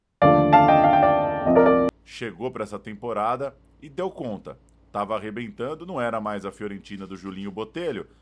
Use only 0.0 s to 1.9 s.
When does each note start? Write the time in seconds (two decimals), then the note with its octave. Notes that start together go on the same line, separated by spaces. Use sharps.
0.22 D#2 D3 F3 A3 D5 F5
0.53 F5 A5
0.68 D#5 G5
0.84 F5
0.93 G5
1.03 D5 F5
1.45 C2 C3 F3 D#5
1.55 A#4 D5
1.66 A#4 D5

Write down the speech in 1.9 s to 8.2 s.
chegou para essa temporada e deu conta. Tava arrebentando, não era mais a Fiorentina do Julinho Botelho,